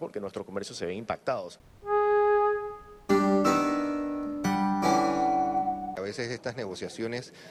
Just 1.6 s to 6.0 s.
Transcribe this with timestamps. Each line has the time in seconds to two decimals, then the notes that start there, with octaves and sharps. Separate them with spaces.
1.85 G#4
3.09 G3 D4
3.45 D#3 B3 D#4 E6
4.44 G3 F#5
4.82 D3 E3 C#4 F#5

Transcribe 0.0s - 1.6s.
por qué nuestros comercios se ven impactados.